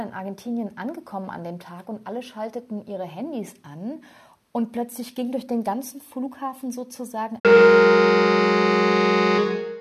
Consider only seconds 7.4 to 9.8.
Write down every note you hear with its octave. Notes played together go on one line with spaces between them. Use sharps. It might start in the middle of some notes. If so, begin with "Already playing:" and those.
F#3 G#3 A#4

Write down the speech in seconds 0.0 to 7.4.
in Argentinien angekommen an dem Tag und alle schalteten ihre Handys an und plötzlich ging durch den ganzen Flughafen sozusagen